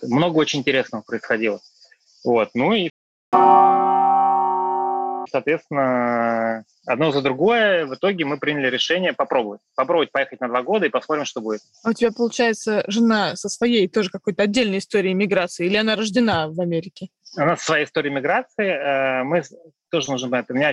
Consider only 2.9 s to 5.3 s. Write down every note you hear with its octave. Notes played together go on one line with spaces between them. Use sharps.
F#3 C4 D5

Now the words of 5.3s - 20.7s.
соответственно, одно за другое, в итоге мы приняли решение попробовать. Попробовать поехать на два года и посмотрим, что будет. А у тебя, получается, жена со своей тоже какой-то отдельной историей миграции, или она рождена в Америке? У нас своя история миграции. Э, мы тоже нужно знать. У меня